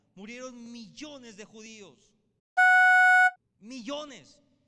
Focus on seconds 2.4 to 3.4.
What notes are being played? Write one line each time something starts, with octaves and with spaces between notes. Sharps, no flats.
F#5